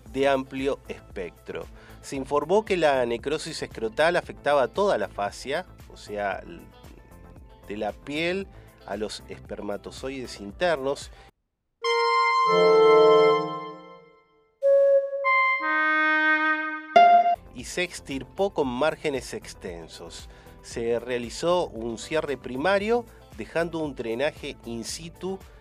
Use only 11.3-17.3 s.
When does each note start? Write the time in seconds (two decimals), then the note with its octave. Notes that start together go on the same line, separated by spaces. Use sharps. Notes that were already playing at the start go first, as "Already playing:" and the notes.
11.84 A#4 C6
12.47 D#3 F3 A4
14.62 C#5
15.25 C6
15.63 D#4
16.96 F5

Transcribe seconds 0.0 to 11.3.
de amplio espectro. Se informó que la necrosis escrotal afectaba toda la fascia, o sea, de la piel a los espermatozoides internos